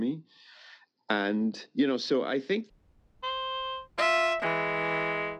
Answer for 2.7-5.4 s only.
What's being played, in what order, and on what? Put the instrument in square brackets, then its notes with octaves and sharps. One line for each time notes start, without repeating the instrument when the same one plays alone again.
[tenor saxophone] C5
[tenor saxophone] F4 [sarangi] E5
[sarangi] E3 [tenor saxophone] G#3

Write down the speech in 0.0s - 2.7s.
me and you know so i think